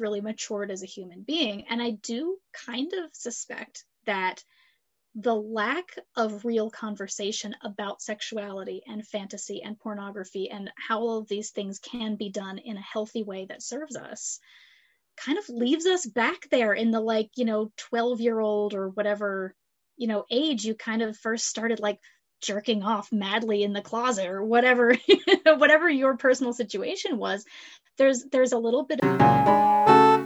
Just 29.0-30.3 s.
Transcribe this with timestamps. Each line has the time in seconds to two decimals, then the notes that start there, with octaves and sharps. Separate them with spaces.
29.02 C3 F#3
29.20 C#2 A#2 F#3 G#5
29.46 G#3 D4 B5
29.86 C#3 A3 F#4 A4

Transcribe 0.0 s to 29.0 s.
really matured as a human being. And i do kind of suspect that the lack of real conversation about sexuality and fantasy and pornography and how all of these things can be done in a healthy way that serves us kind of leaves us back there in the like you know 12 year old or whatever you know age you kind of first started like jerking off madly in the closet or whatever whatever your personal situation was. There's there's a little bit